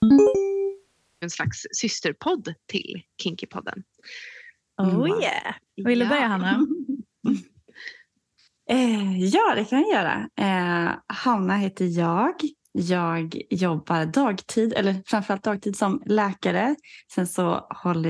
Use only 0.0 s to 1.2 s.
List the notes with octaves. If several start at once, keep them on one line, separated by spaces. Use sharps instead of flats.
A3
C#4
G#4
C5
G4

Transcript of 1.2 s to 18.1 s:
en slags systerpodd till Kinkypodden. Oh yeah! Vill du börja Hanna? eh, ja, det kan jag göra. Eh, Hanna heter jag. Jag jobbar dagtid, eller framförallt dagtid som läkare. Sen så håller